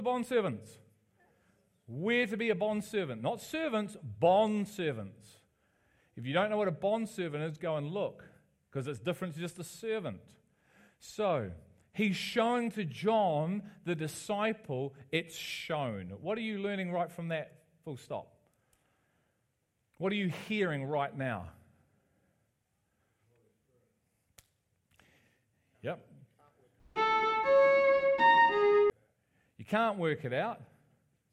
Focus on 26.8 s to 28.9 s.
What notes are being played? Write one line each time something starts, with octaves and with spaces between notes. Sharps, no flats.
A4
C#5
A#5
G#4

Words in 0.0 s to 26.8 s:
bondservants? Where to be a bondservant. Not servants, bondservants. If you don't know what a bondservant is, go and look, because it's different to just a servant. So, He's showing to John, the disciple, it's shown. What are you learning right from that? Full stop. What are you hearing right now? Yep.